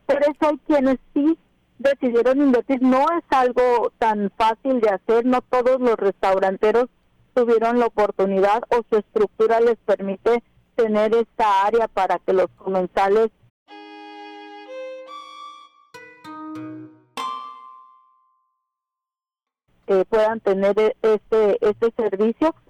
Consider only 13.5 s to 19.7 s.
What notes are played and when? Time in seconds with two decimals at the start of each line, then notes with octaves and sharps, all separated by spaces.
13.68 D#4 G#4
14.68 C5
15.08 C#6 D6
15.94 B4
16.24 D#4
16.55 B2
17.17 C6 D6